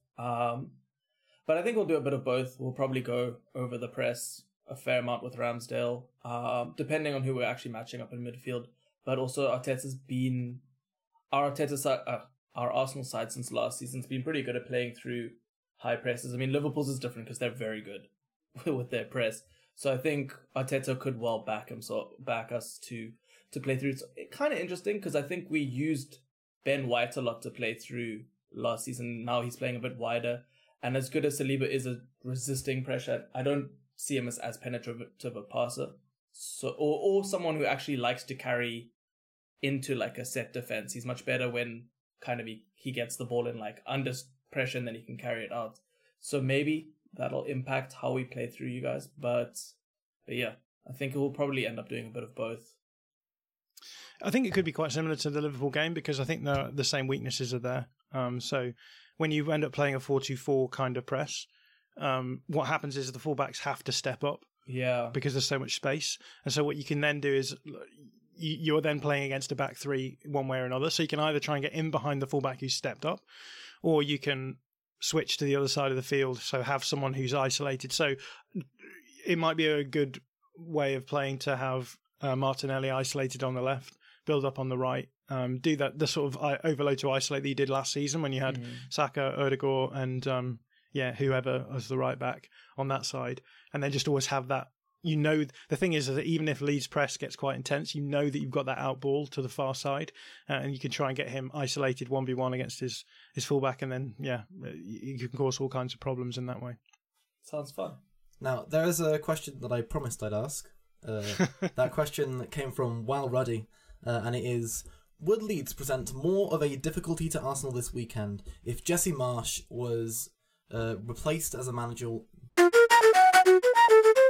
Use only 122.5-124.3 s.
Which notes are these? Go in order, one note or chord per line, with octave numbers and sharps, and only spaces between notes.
F4
A#4
A#5
A4
F#5
F#5
F#4
B4
A#5
A4
A4
C5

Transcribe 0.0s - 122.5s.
um, but I think we'll do a bit of both. We'll probably go over the press a fair amount with Ramsdale, um, depending on who we're actually matching up in midfield. But also Arteta's been our Arteta side, uh, our Arsenal side since last season's been pretty good at playing through high presses. I mean, Liverpool's is different because they're very good with their press. So I think Arteta could well back himself, back us to to play through. It's kind of interesting because I think we used Ben White a lot to play through last season. Now he's playing a bit wider, and as good as Saliba is at resisting pressure, I don't see him as as penetrative a passer. So or or someone who actually likes to carry into like a set defense. He's much better when kind of he, he gets the ball in like under pressure and then he can carry it out. So maybe that'll impact how we play through you guys. But, but yeah, I think we'll probably end up doing a bit of both. I think it could be quite similar to the Liverpool game because I think the the same weaknesses are there. Um, so when you end up playing a four-two-four kind of press, um, what happens is the fullbacks have to step up. Yeah. Because there's so much space. And so what you can then do is you're then playing against a back three one way or another. So you can either try and get in behind the fullback who's stepped up, or you can switch to the other side of the field. So have someone who's isolated. So it might be a good way of playing to have uh, Martinelli isolated on the left, build up on the right, um, do that the sort of overload to isolate that you did last season when you had mm-hmm. Saka, Ødegaard, and um, yeah, whoever was the right back on that side, and then just always have that you know the thing is that even if Leeds press gets quite intense, you know that you've got that out ball to the far side, uh, and you can try and get him isolated one v one against his his fullback, and then yeah, you can cause all kinds of problems in that way. Sounds fun. Now there is a question that I promised I'd ask. Uh, that question came from Wal Ruddy, uh, and it is: Would Leeds present more of a difficulty to Arsenal this weekend if Jesse Marsch was uh, replaced as a manager